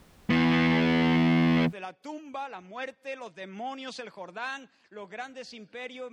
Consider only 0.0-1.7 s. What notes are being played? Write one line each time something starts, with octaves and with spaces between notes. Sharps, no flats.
E3 B3